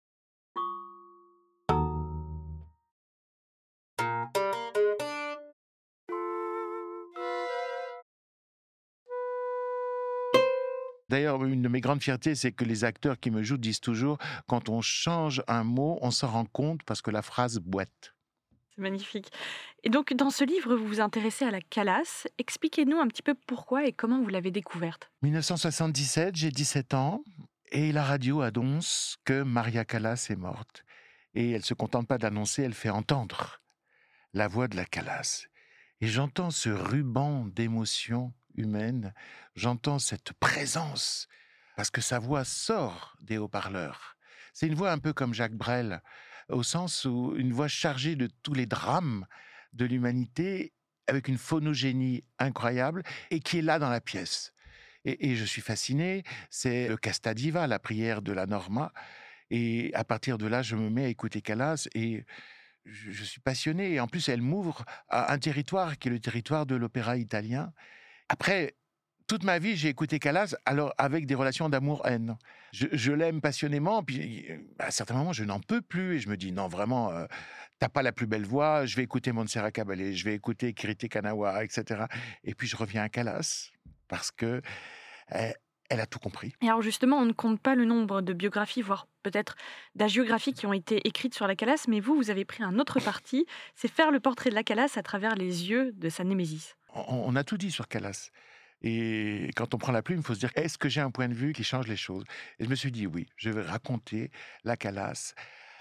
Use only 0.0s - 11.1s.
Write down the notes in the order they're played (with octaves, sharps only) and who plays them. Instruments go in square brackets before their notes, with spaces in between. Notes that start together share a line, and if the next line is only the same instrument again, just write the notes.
[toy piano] F4 C#6 D#6
[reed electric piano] D#2 [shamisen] F#3 A4 [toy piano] A#5 D#6 E6
[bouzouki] A#2
G3
A#3
G#3
D4
[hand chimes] F4 C6 [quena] A4
[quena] F4 [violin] B4 F5 [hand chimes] E6
[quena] C5
[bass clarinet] B4
[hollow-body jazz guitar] C5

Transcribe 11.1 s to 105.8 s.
D'ailleurs, une de mes grandes fiertés, c'est que les acteurs qui me jouent disent toujours, quand on change un mot, on s'en rend compte parce que la phrase boite. C'est magnifique. Et donc, dans ce livre, vous vous intéressez à la Calas. Expliquez-nous un petit peu pourquoi et comment vous l'avez découverte. 1977, j'ai 17 ans et la radio annonce que Maria Callas est morte. Et elle se contente pas d'annoncer, elle fait entendre la voix de la calasse. Et j'entends ce ruban d'émotions humaines, j'entends cette présence, parce que sa voix sort des haut-parleurs. C'est une voix un peu comme Jacques Brel, au sens où une voix chargée de tous les drames de l'humanité, avec une phonogénie incroyable, et qui est là dans la pièce. Et, je suis fasciné, c'est le Casta Diva, la prière de la Norma, et à partir de là, je me mets à écouter Calas, et je, suis passionné. Et en plus, elle m'ouvre à un territoire qui est le territoire de l'opéra italien. Après, toute ma vie, j'ai écouté Callas, alors avec des relations d'amour-haine. Je, l'aime passionnément, puis à certains moments, je n'en peux plus, et je me dis, non, vraiment, euh, t'as pas la plus belle voix, je vais écouter Montserrat Caballé, je vais écouter Kirite Kanawa, etc. Et puis je reviens à Callas, parce que eh, elle a tout compris. Et alors justement, on ne compte pas le nombre de biographies, voire peut-être d'agiographies qui ont été écrites sur la Calas, mais vous, vous avez pris un autre parti, c'est faire le portrait de la Calas à travers les yeux de sa némésis. On, a tout dit sur Calas. Et quand on prend la plume, il faut se dire est-ce que j'ai un point de vue qui change les choses? Et je me suis dit oui, je vais raconter la Calas